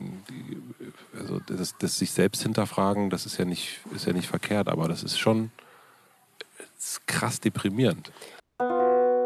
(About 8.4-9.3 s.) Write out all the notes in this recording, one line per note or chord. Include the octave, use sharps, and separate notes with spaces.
B3
F4
F#4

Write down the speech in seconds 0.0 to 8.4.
also das, das, sich selbst hinterfragen, das ist ja nicht, ist ja nicht verkehrt, aber das ist schon ist krass deprimierend.